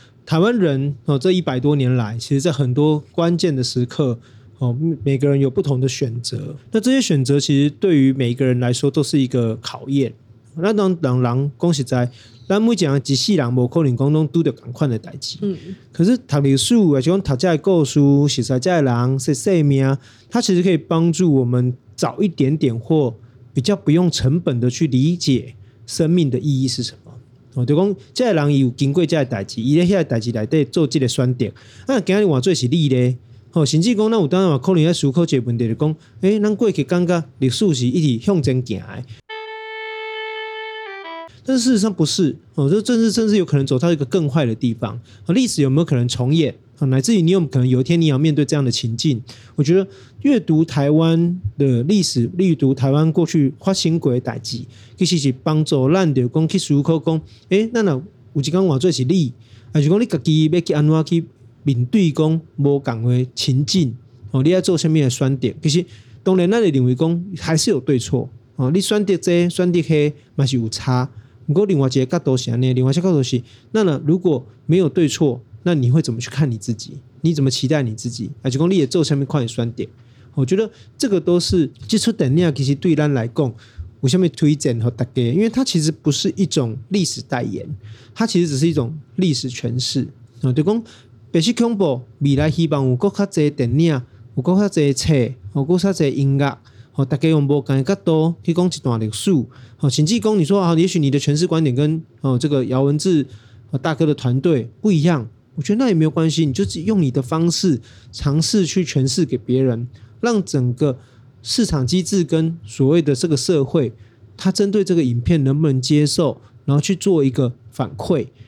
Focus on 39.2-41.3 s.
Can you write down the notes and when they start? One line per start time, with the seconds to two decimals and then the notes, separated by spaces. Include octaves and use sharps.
39.30 A4
39.47 A4
40.86 G4
41.04 E4